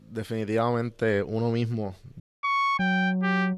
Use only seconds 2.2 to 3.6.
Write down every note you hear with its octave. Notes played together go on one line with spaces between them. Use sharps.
C#6
F#3 G5
G4